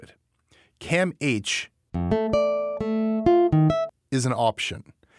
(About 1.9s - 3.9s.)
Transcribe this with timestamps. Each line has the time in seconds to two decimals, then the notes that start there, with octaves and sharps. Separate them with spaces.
1.94 F2
2.11 A3
2.33 D5
2.81 A3
3.26 F4
3.52 D#3
3.70 E5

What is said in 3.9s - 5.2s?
is an option.